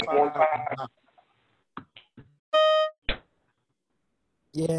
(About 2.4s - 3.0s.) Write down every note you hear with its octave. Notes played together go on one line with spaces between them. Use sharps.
D#5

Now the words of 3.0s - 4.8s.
Yeah.